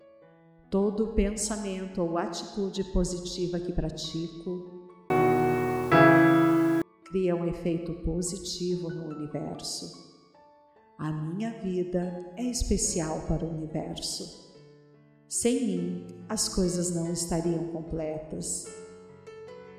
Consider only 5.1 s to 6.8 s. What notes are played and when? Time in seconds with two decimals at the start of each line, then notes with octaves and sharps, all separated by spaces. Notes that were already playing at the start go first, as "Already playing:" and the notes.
Already playing: E1 E2 D#3 F#4
5.92 C#3 E3 E4